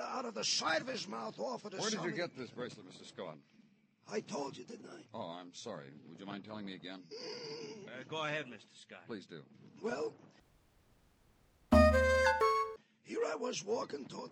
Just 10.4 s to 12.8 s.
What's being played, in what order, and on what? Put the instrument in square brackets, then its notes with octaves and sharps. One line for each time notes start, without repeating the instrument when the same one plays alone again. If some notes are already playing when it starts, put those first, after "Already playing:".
[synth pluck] D#2 A3 B3 [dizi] D#5
[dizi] C5
[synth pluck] A5 F#6 G#6
[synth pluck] A4 [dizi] C#6